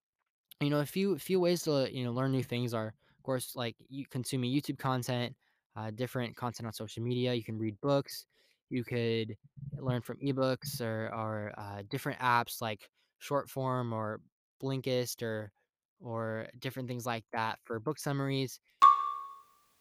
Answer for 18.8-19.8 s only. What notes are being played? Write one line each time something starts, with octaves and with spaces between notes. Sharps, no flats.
C#6 D6